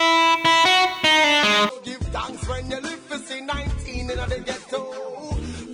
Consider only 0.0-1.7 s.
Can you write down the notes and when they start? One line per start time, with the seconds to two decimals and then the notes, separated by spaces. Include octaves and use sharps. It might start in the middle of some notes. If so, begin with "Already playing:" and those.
Already playing: E4
0.45 E4
0.65 F#4
1.04 D#4
1.24 D4
1.43 G#3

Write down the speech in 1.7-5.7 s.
Give thanks when you live to see 19 in the ghetto.